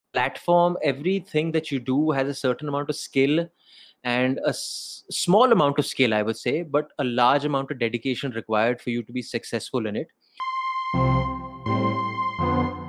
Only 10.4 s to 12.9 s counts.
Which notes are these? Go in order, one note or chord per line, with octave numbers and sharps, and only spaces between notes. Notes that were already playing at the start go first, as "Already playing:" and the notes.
Already playing: C6
C2 C3 F3 C4
A2 G3 C4 C6
F2 D3 F3 B3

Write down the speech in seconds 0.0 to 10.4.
platform everything that you do has a certain amount of skill and a s- small amount of skill i would say but a large amount of dedication required for you to be successful in it.